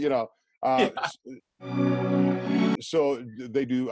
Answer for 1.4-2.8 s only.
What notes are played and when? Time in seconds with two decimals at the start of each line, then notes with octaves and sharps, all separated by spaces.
1.59 B2 F#3 C#4 D6
2.39 D3 F#3 A3 C#4 C#6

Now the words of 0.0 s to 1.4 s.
You know. Uh, yeah.